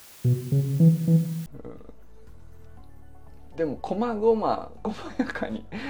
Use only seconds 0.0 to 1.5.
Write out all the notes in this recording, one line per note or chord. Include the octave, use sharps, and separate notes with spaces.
B2
C#3
E3
E3